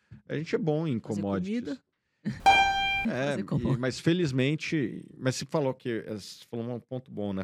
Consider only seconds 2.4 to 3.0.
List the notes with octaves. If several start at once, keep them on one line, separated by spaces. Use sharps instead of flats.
G5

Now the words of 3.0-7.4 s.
É, e- mas felizmente, mas se falou que é, você falou um ponto bom, né?